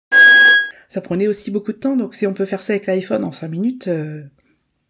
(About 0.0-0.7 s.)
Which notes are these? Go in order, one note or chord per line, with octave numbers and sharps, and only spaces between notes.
G#6